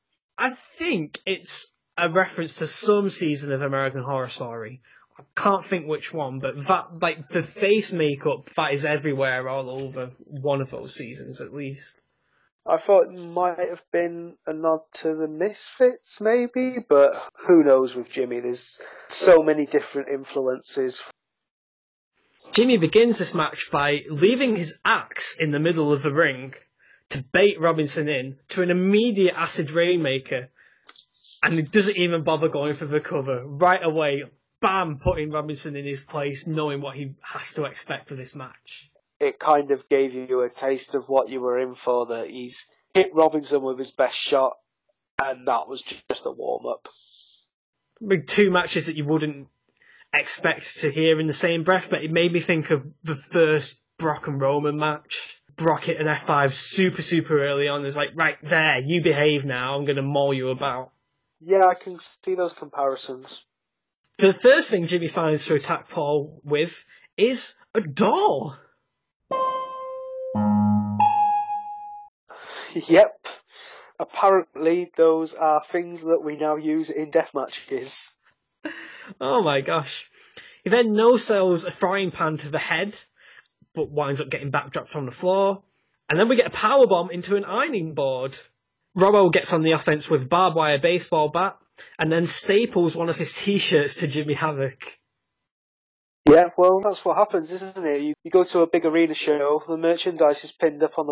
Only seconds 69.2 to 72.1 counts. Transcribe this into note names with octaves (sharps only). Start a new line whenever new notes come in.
C5
G#2
G#5